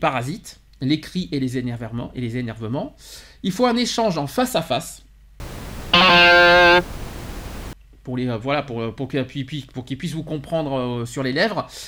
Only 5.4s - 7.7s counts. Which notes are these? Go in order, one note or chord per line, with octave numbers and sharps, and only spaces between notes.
F3
F#3
F3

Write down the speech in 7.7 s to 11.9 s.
pour les euh, voilà pour, euh, pour qu'ils pour qu'ils puissent vous comprendre euh, sur les lèvres,